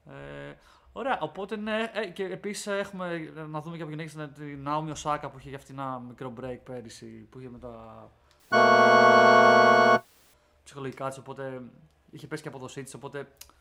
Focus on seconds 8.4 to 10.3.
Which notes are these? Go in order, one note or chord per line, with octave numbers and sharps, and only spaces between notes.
B2 A3 A#3 C#6 F#6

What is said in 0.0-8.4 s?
Ε, ωραία, οπότε ναι, ε, και επίσης έχουμε ε, να δούμε και από γυναίκες την Naomi Osaka που είχε για αυτή ένα μικρό break πέρυσι, που είχε με τα